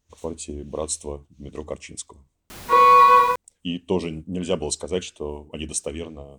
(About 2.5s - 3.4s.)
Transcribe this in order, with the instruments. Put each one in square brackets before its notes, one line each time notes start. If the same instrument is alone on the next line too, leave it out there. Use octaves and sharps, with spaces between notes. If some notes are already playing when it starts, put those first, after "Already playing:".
[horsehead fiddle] B4 [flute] C#6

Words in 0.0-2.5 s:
партии «Братство» Дмитрия Корчинского.